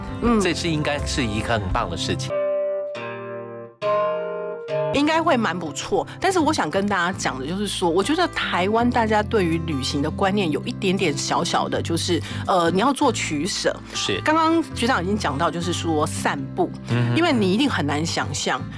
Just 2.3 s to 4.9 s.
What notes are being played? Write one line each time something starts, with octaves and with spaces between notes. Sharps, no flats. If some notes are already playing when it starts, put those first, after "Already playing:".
Already playing: C3 G3 D5
A#2 G3
C3 F3 G#3 A#4
D3 G#3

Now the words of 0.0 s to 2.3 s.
嗯这是应该是一个很棒的事情。